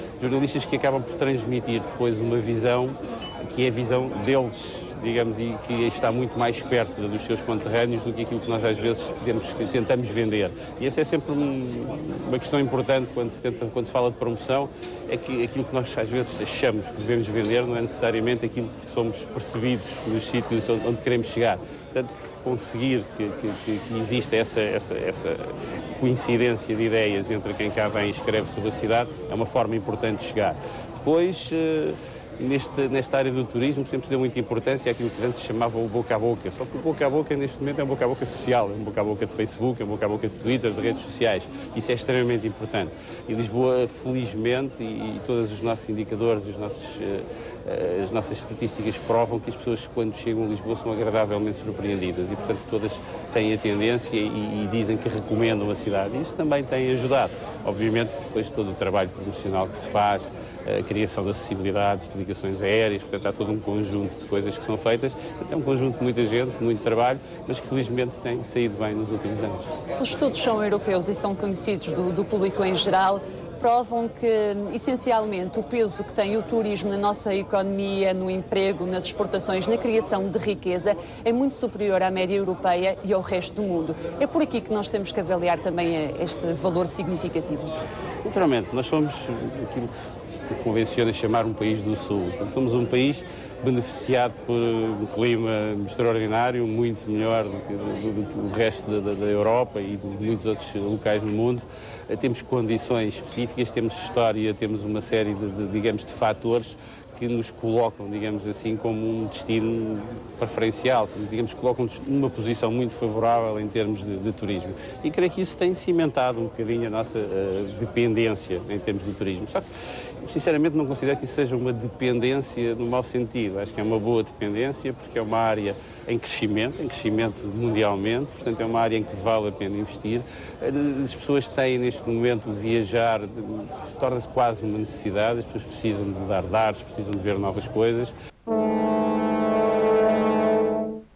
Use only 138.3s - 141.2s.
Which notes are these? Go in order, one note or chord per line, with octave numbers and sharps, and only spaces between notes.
G#2 D#3 E3 A3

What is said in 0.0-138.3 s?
jornalistas que acabam por transmitir depois uma visão que é a visão deles digamos, e que está muito mais perto dos seus conterrâneos do que aquilo que nós às vezes temos, tentamos vender. E essa é sempre um, uma questão importante quando se, tenta, quando se fala de promoção, é que aquilo que nós às vezes achamos que devemos vender não é necessariamente aquilo que somos percebidos nos sítios onde, onde queremos chegar. Portanto, conseguir que, que, que exista essa, essa, essa coincidência de ideias entre quem cá vem e escreve sobre a cidade é uma forma importante de chegar. Depois, uh, neste, nesta área do turismo sempre se deu muita importância àquilo que antes se chamava o boca a boca. Só que o boca a boca neste momento é um boca a boca social, é um boca a boca de Facebook, é um boca a boca de Twitter, de redes sociais. Isso é extremamente importante. E Lisboa, felizmente, e, e todos os nossos indicadores, os nossos, uh, as nossas estatísticas provam que as pessoas quando chegam a Lisboa são agradavelmente surpreendidas e, portanto, todas têm a tendência e, e dizem que recomendam a cidade. Isso também tem ajudado. Obviamente, depois todo o trabalho promocional que se faz, a criação de acessibilidades, de ligações aéreas, portanto há todo um conjunto de coisas que são feitas, portanto, é um conjunto de muita gente, muito trabalho, mas que felizmente tem saído bem nos últimos anos. Os estudos são europeus e são conhecidos do, do público em geral provam que, essencialmente, o peso que tem o turismo na nossa economia, no emprego, nas exportações, na criação de riqueza, é muito superior à média europeia e ao resto do mundo. É por aqui que nós temos que avaliar também este valor significativo. Naturalmente, nós somos aquilo que que convenciona chamar um país do Sul. Portanto, somos um país beneficiado por um clima extraordinário, muito melhor do que, do, do que o resto da, da, Europa e de muitos outros locais no mundo. Eh, temos condições específicas, temos história, temos uma série de, de digamos, de fatores que nos colocam, digamos assim, como um destino preferencial, digamos, colocam-nos numa posição muito favorável em termos de, de, turismo. E creio que isso tem cimentado um bocadinho a nossa uh, dependência em termos de turismo. Só que sinceramente não considero que isso seja uma dependência no mau sentido. Acho que é uma boa dependência porque é uma área em crescimento, em crescimento mundialmente, portanto é uma área em que vale a pena investir. As pessoas têm neste momento de viajar, torna-se quase uma necessidade, as pessoas precisam de dar dados, precisam de ver novas coisas.